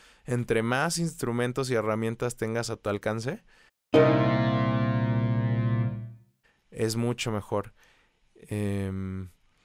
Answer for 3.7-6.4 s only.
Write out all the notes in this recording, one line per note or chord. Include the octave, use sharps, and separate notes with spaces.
C2 A#2 C#4 D#4 A#4 D#5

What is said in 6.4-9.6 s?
es mucho mejor. Em,